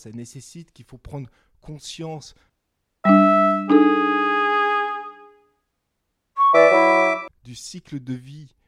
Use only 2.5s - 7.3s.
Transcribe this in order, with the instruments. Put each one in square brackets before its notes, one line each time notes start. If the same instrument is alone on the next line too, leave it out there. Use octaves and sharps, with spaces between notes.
[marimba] G3 D4 [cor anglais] E5
[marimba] D4 D#4 A4 [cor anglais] G#4
[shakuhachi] C#6
[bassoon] E3 [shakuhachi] D5 [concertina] E5 D6
[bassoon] F#3 [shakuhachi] E4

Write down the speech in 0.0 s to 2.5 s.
Ça nécessite qu'il faut prendre conscience